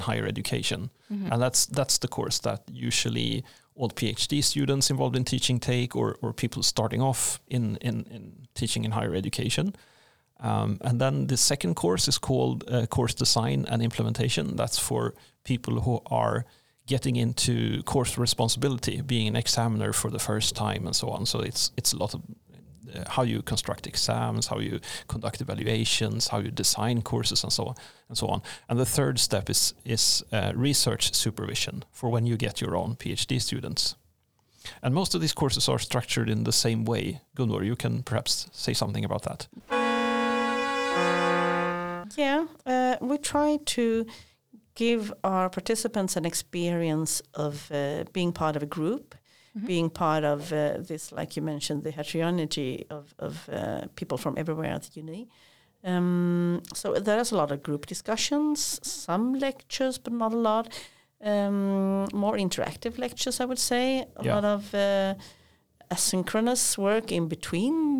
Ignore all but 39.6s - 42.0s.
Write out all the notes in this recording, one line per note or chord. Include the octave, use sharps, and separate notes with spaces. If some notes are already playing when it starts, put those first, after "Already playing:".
A#3 C#4 B4
F3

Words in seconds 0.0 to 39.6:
Higher Education, and that's that's the course that usually all PhD students involved in teaching take, or or people starting off in in, in teaching in higher education. Um, and then the second course is called uh, Course Design and Implementation. That's for people who are getting into course responsibility, being an examiner for the first time, and so on. So it's it's a lot of uh, how you construct exams, how you conduct evaluations, how you design courses, and so on and so on. And the third step is is uh, research supervision for when you get your own PhD students. And most of these courses are structured in the same way. Gunvor, you can perhaps say something about that.